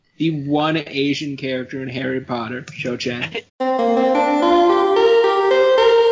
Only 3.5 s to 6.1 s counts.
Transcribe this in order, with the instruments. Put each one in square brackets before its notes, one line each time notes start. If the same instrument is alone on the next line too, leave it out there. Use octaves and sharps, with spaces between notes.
[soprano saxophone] C4
A#3
C4
D4
F4
G4
A#4
G4
C5
A#4